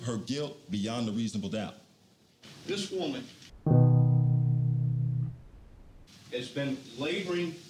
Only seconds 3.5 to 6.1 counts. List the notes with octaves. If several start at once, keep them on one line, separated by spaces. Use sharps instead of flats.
B2 D#3